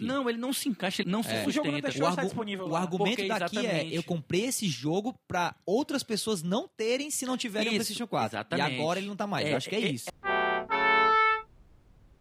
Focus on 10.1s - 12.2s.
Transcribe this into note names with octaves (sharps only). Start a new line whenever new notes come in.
B2 F#3 A3 G4
C#3 F#3 A3 A4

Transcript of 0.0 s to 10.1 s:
Não, ele não se encaixa, ele não se O jogo não sustenta. deixou o, estar argu- disponível o lá. argumento Porque daqui exatamente. é: eu comprei esse jogo pra outras pessoas não terem se não tiverem o Isso, PlayStation 4. Exatamente. E agora ele não tá mais. eu acho que é, isso.